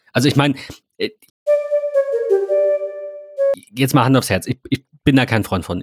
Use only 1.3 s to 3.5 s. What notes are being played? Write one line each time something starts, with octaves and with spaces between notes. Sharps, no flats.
D5
D5
C#5
A#4
G4
D5
C#5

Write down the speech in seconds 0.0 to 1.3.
Also ich meine, äh,